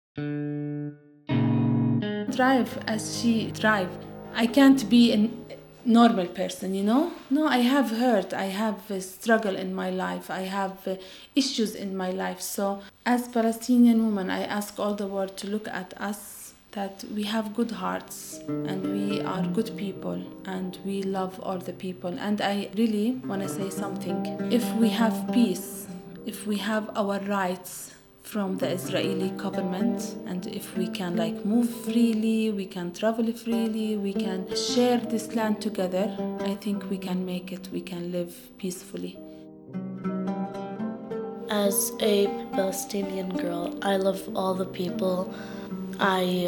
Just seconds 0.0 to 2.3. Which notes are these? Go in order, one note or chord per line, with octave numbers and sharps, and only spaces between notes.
D3
A#2 C#3 D#4
G#3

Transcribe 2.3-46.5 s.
drive as she drive. I can't be a normal person, you know? No, I have hurt. I have a struggle in my life. I have uh, issues in my life. So, as Palestinian woman, I ask all the world to look at us that we have good hearts and we are good people and we love all the people. And I really want to say something. If we have peace, if we have our rights from the Israeli government and if we can like move freely, we can travel freely, we can share this land together, I think we can make it, we can live peacefully. As a Palestinian girl, I love all the people I